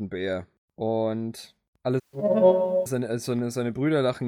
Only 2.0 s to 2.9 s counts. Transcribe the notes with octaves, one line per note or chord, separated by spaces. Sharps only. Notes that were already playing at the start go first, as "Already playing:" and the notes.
C#3
G#3
F#3
A3
F#3